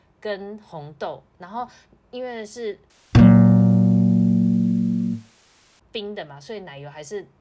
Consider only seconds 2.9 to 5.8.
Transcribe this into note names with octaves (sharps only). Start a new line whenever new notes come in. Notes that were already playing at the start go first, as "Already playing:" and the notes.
A#2 F#3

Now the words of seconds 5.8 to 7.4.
冰的嘛，所以奶油还是